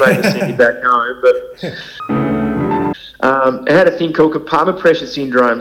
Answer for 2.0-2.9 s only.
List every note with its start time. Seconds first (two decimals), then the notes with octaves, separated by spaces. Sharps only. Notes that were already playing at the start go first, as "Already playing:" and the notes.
Already playing: D#6
2.09 D2 C#3 E3 A3
2.56 F2 D3 G3
2.71 A5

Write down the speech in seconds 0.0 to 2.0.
Maybe send you back home. But